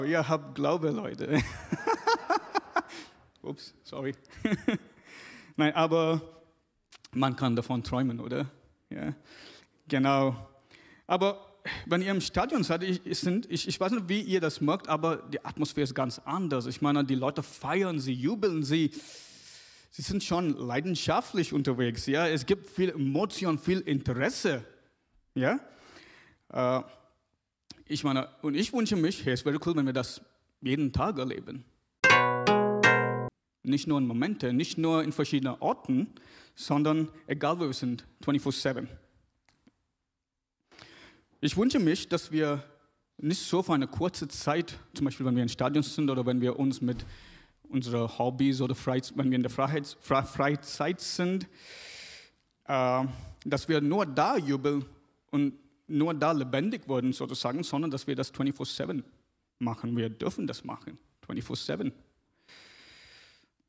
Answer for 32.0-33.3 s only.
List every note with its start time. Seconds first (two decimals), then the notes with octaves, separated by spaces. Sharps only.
32.04 C5
32.10 B2 B4 C#5
32.47 G#3
32.83 B2 A#4 C5